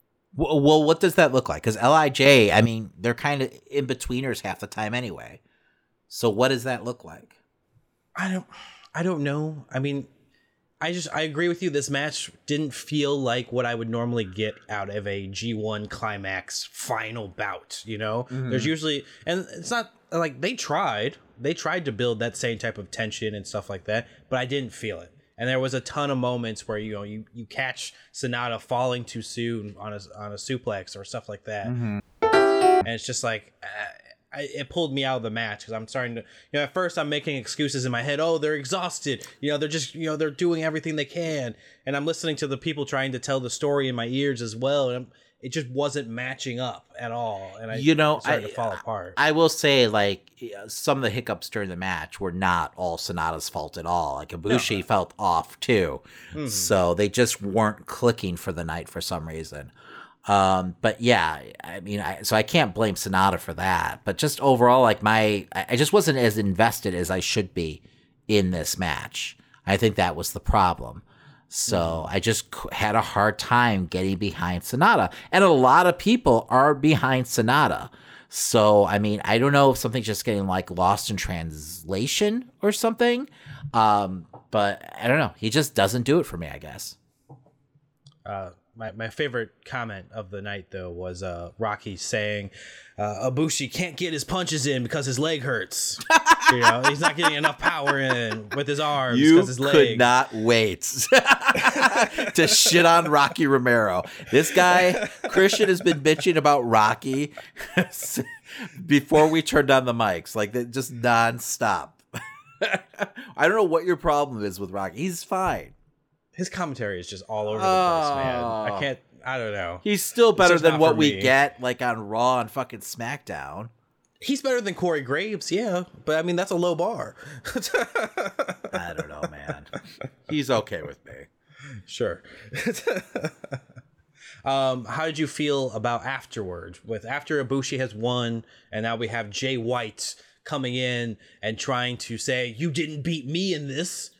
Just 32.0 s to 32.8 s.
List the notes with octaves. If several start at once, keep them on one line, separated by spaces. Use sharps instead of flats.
A4
C#4 E4 G4
F#4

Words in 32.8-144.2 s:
and it's just like uh, I, it pulled me out of the match because I'm starting to you know at first I'm making excuses in my head. Oh, they're exhausted. You know they're just you know they're doing everything they can, and I'm listening to the people trying to tell the story in my ears as well, and I'm, it just wasn't matching up at all. And I You know, it started I- to fall apart. I will say, like, some of the hiccups during the match were not all Sanada's fault at all. Like, Ibushi felt off too. Mhm. So they just weren't clicking for the night for some reason. Um, but yeah, I mean, I, so I can't blame Sanada for that. But just overall, like, my, I just wasn't as invested as I should be in this match. I think that was the problem. So I just had a hard time getting behind Sanada. And a lot of people are behind Sanada. So, I mean, I don't know if something's just getting like lost in translation or something. Um, but I don't know. He just doesn't do it for me, I guess. uh, my, my favorite comment of the night though was uh, Rocky saying uh, Ibushi can't get his punches in because his leg hurts. you know, he's not getting enough power in with his arms because his leg. could not wait to shit on Rocky Romero. This guy, Christian, has been bitching about Rocky before we turned on the mics, like just nonstop. I don't know what your problem is with Rocky. He's fine. His commentary is just all over the place, man. I Oh. can't. I don't know. He's still better than what we me. get like on Raw and fucking SmackDown. He's better than Corey Graves, yeah, but I mean that's a low bar. I don't know, man. He's okay with me. Sure. um, how did you feel about afterwards? With after Ibushi has won, and now we have Jay White coming in and trying to say, "You didn't beat me in this.